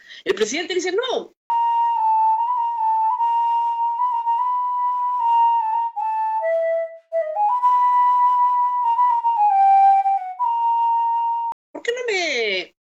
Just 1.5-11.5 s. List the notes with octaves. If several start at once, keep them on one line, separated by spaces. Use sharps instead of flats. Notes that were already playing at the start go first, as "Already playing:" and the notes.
Already playing: A#5
A5
A#5
B5
A#5
A5
B5
A#5
B5
A#5
A#5
B5
A#5
A5
A#5
G#5
A5
E5
E5
D#5
G#5
B5
B5
A#5
B5
A#5
A#5
G#5
G5
G5
F#5
B5
A#5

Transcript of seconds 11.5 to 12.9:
¿por qué no me